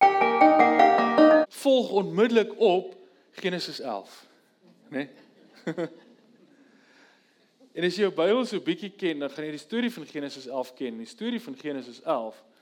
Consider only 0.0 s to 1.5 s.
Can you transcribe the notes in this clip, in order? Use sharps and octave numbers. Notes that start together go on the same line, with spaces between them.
G4 G5
A#3 G#5
D#4 G5
A#3 F#5
G4 F5
A#3
D#4
D#5